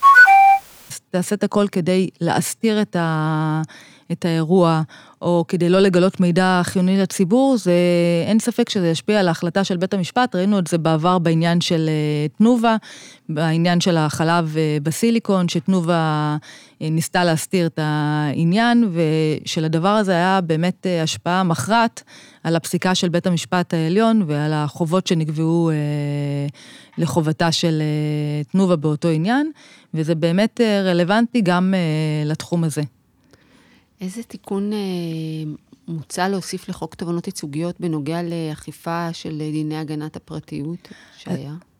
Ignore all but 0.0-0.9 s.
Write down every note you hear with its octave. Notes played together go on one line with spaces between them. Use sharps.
C#6
F#6
G5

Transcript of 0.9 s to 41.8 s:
תעשה את הכל כדי להסתיר את את האירוע, או כדי לא לגלות מידע חיוני לציבור, זה אין ספק שזה ישפיע על ההחלטה של בית המשפט, ראינו את זה בעבר בעניין של אה, תנובה, בעניין של החלב אה, בסיליקון, שתנובה ניסתה להסתיר את העניין, ושלדבר הזה היה באמת השפעה מכרעת על הפסיקה של בית המשפט העליון ועל החובות שנקבעו לחובתה של תנובה באותו עניין, וזה באמת רלוונטי גם לתחום הזה. איזה תיקון אה, מוצע להוסיף לחוק תובענות ייצוגיות בנוגע לאכיפה של דיני הגנת הפרטיות שהיה?